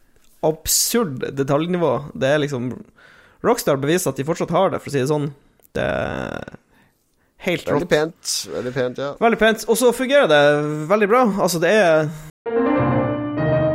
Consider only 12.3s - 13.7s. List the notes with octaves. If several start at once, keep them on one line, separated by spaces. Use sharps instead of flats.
A#3 A#4
C4 C5
D4 D5
C2 A#2 C4 C5
D4 D5
F1 D#2 D#3 D#4 D#5
D#4 D#5